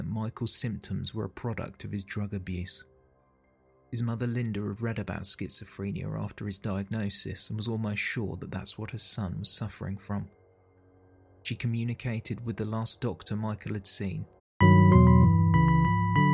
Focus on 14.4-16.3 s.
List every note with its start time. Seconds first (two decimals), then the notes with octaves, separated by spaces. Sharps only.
14.61 G2 D#3 F#3 B5
14.91 E2 B2 F#3 C6
15.07 B5
15.22 G2 E3
15.54 C#2 C#3 E3 B5
15.68 B5
15.85 G#2 F3 B5
16.16 D3 F#3 B5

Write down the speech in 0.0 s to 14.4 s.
that Michael's symptoms were a product of his drug abuse. His mother Linda had read about schizophrenia after his diagnosis and was almost sure that that's what her son was suffering from. She communicated with the last doctor Michael had seen,